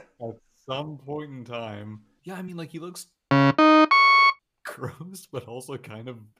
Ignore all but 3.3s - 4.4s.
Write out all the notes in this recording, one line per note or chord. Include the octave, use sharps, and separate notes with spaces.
C#3
D#4
C#6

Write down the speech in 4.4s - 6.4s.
gross, but also kind of